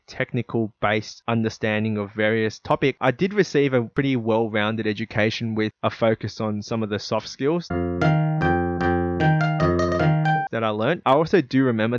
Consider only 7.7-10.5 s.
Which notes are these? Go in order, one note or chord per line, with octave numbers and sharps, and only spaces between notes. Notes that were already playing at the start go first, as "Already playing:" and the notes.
Already playing: F2 F5
D#3 F5
F2 G5
F2 G5
D#3 G5
F5
F2 D#5
D#5
D#5
D#3 F5
G5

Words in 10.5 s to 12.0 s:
that I learned. I also do remember